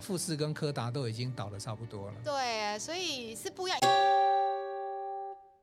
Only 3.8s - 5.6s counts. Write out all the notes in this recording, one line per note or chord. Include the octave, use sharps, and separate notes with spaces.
G4 C#5 G5